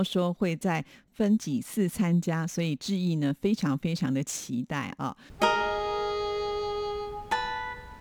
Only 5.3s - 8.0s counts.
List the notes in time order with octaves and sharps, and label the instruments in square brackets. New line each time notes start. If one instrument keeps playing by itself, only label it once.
[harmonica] G#4 [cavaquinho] A#4 D#5
[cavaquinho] B4 A5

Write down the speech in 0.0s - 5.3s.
说会再。分几次参加，所以志毅呢非常非常的期待啊！